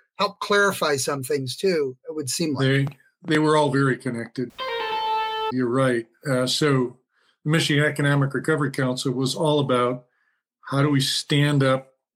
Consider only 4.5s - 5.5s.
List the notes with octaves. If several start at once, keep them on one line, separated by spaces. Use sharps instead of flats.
C5
A#4
A4
A4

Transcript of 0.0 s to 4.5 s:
helped clarify some things too. It would seem like they they were all very connected.